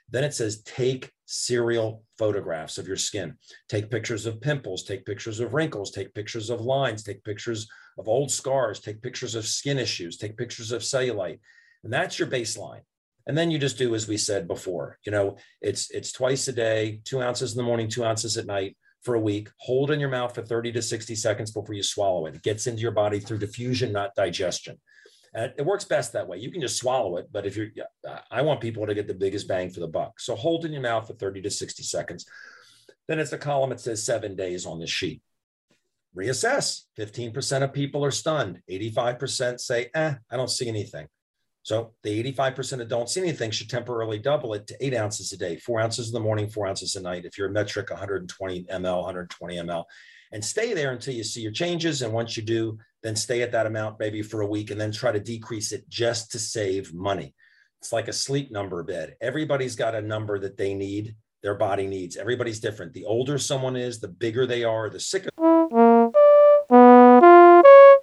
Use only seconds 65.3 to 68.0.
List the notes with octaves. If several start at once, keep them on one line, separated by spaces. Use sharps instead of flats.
E4
A#3
D5
B3
F4
C#5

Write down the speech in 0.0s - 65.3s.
Then it says take serial photographs of your skin. Take pictures of pimples, take pictures of wrinkles, take pictures of lines, take pictures of old scars, take pictures of skin issues, take pictures of cellulite. And that's your baseline. And then you just do as we said before. You know, it's it's twice a day, two ounces in the morning, two ounces at night for a week. Hold in your mouth for 30 to 60 seconds before you swallow it. It gets into your body through diffusion, not digestion. And it works best that way. You can just swallow it, but if you're, I want people to get the biggest bang for the buck. So hold in your mouth for 30 to 60 seconds. Then it's a column that says seven days on the sheet. Reassess. 15% of people are stunned. 85% say, eh, I don't see anything. So the 85% that don't see anything should temporarily double it to eight ounces a day, four ounces in the morning, four ounces at night. If you're a metric, 120 ml, 120 ml, and stay there until you see your changes. And once you do, then stay at that amount maybe for a week and then try to decrease it just to save money. It's like a sleep number bed. Everybody's got a number that they need, their body needs. Everybody's different. The older someone is, the bigger they are, the sicker